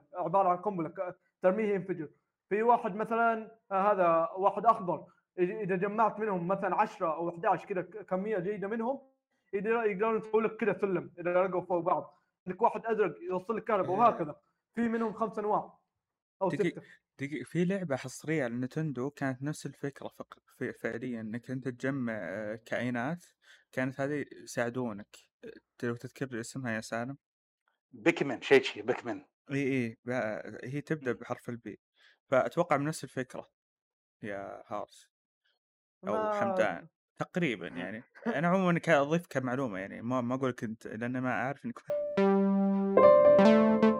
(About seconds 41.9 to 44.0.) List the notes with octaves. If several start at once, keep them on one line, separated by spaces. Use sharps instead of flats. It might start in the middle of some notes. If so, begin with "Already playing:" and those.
Already playing: D5
G3
C5
D5
D5
G3
A3
A3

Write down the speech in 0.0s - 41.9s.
عبارة عن قنبلة ترميه ينفجر. في واحد مثلا آه، هذا واحد أخضر. إذا إذا جمعت منهم مثلا 10 أو 11 كذا ك- كمية جيدة منهم يقدر- يقدرون يسووا لك كذا سلم إذا لقوا فوق بعض. لك واحد ازرق يوصل لك كهرباء وهكذا. في منهم خمس أنواع أو دقيقة. ستة. دقيقة في لعبة حصرية على النتندو كانت نفس الفكرة فق... في فعليا إنك أنت تجمع آه، كائنات. كانت هذه يساعدونك. آه، لو تذكر اسمها يا سالم؟ بيكمن شيء شيء بيكمن اي إي هي تبدأ مم. بحرف البي. فأتوقع من نفس الفكرة يا هارس. أو ما حمدان تقريبا يعني. أنا عموما كان اضيف كمعلومة يعني ما ما أقول لك انت لأن ما أعرف إنك